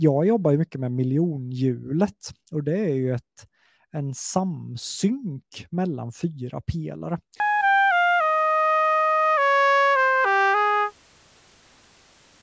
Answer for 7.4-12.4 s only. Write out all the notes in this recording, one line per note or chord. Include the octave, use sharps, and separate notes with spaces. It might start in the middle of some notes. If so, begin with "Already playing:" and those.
Already playing: G#5
G5
F5
D#5
C#5
C5
G4
G#4